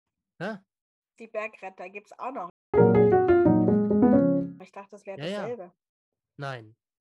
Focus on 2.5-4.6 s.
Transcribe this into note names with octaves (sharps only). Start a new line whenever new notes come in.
G#4
A#2 F#3 A#4
G#4
F#4
F4
A#2 F#3 D#4
G#3
G#3
B3
C#3 F3 C#4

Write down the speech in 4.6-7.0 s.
Ich dachte, das wäre ja, dasselbe. Ja. Nein.